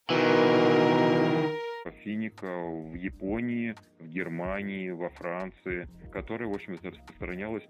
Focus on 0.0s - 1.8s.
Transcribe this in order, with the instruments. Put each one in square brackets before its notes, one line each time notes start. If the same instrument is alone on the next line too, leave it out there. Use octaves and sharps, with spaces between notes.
[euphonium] B2 [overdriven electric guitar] D#3 E3 [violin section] A#4